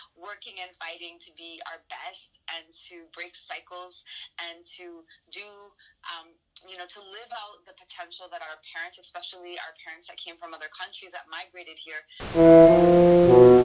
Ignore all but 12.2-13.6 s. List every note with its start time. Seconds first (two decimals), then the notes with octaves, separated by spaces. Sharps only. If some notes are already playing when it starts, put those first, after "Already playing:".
12.36 E3
12.68 F3
13.26 B2